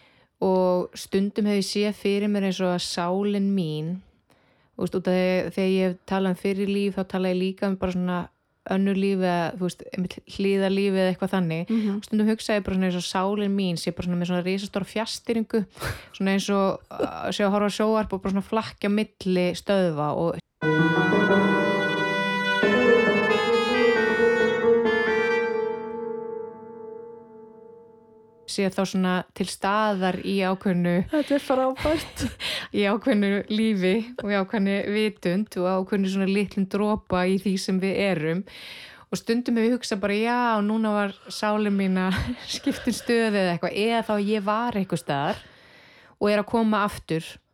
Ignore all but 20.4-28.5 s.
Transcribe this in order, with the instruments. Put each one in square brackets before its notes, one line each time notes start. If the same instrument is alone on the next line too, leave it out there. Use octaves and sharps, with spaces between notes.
[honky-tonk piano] D#3 [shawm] B4
[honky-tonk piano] E3
F#3
G#3
[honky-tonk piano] G3 [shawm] B4
[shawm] B4
[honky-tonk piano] G#3 [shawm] A4
[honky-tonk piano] B3
A#3
A3
G#3
[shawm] A4
[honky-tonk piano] A3 [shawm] G#4
[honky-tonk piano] A#3
[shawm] G#4
[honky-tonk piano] B3
[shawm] G4
[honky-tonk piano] A#3
[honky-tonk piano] A3 [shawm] F#4
[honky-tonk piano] A3
A#3
A3
A#3
[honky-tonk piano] A3 [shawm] F4
[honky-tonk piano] A3 [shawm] G4
[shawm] G4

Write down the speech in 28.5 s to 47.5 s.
sé þá svona til staðar í ákveðnu þetta er frábært. í ákveðnu lífi og í ákveðnu vitund og ákveðnu svona litlum dropa í því sem við erum. Og stundum hefur hugsað bara já, núna var sálin mín að skipta um stöðu eða eitthvað eða þá ég var eitthvað staðar og er að koma aftur